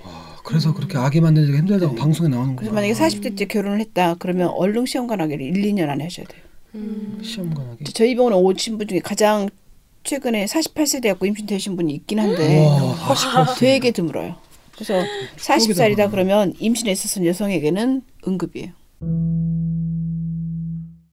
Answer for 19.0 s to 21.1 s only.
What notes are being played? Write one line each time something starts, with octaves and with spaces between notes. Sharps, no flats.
C#2 E3